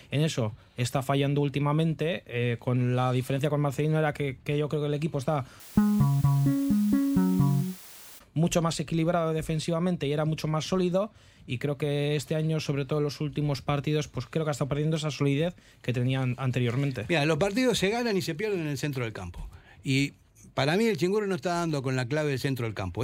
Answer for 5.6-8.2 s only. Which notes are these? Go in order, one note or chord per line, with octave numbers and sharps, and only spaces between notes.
G#3
C#3
C#3
C#4
G#3
C#4
F#3
C#3